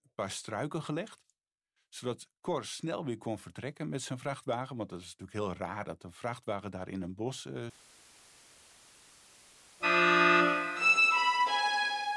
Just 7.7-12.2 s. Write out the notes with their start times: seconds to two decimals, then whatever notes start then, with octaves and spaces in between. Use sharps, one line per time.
9.82 F3 D4 E5 D#6
10.79 E6
11.15 B5
11.49 G#5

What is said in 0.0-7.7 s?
paar struiken gelegd zodat Cor snel weer kon vertrekken met zijn vrachtwagen. Want dat is natuurlijk heel raar dat een vrachtwagen daar in een bos uh,